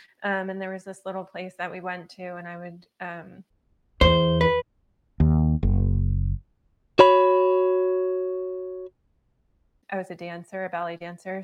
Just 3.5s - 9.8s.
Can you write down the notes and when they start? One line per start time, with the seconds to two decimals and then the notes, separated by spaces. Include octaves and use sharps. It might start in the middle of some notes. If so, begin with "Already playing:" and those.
4.01 E2 C5
4.41 B4
5.20 D#2
5.63 F#1
6.99 F#4 C#5 B5